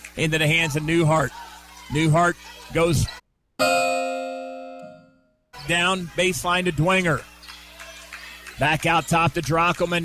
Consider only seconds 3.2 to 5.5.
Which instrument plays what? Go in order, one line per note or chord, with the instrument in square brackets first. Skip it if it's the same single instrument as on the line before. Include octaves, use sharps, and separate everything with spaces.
[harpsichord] C4 D#5 F5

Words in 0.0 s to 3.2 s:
into the hands of Newhart. Newhart goes